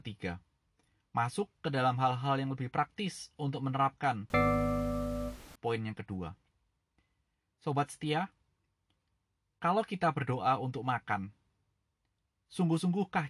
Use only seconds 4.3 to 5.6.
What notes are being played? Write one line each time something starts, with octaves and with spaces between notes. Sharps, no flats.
G#1 B3 D5 D6 E6 C7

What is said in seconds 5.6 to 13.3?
poin yang kedua. Sobat setia, kalau kita berdoa untuk makan, sungguh-sungguhkah